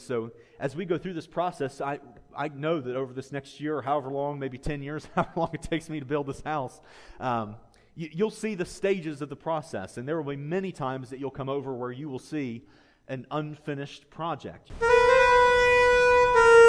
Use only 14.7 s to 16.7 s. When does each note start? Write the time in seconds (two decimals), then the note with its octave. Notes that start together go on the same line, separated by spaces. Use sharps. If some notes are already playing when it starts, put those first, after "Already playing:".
14.82 A#4
14.89 B4
15.08 C5
15.18 B4
16.35 A#4